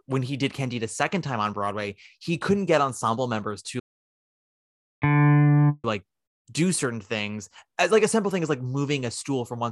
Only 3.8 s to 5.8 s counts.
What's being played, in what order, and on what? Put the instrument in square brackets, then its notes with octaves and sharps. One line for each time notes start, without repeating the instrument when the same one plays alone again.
[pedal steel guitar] D3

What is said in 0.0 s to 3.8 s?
when he did Candide a second time on Broadway, he couldn't get ensemble members to